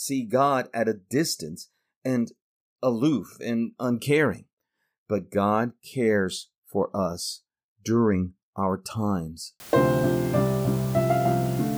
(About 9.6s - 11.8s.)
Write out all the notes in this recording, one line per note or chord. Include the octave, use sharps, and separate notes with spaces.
D2 C3 F3 C5
D2 C3 F3
C2 C3 G3 D5
C2 C3 G3
C2 C3 F3 E5
F5
C2 C3 F3 F5
D3 A3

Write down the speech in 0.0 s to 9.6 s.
see God at a distance and aloof and uncaring. But God cares for us during our times